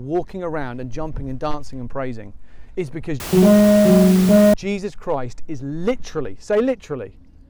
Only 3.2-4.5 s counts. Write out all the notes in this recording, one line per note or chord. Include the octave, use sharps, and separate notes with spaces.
F#3
G#3 D#5
F#3
G#3 D#5